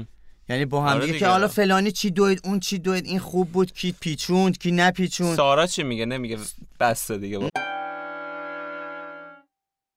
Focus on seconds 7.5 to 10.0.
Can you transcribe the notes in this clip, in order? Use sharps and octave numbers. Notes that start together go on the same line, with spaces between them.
E3 C#4 D4 G5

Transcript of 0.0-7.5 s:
یعنی با هم آره دیگه که حالا فلانی چی دوید اون چی دوید این خوب بود کی پیچوند کی نپیچوند سارا چی میگه نمیگه بسته دیگه بابا.